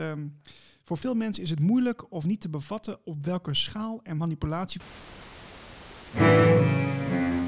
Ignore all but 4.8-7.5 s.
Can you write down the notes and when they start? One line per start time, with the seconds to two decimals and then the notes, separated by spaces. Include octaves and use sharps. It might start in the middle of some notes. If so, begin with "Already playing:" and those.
6.15 F#2 A2 D3 E3
6.55 C#3
7.07 F2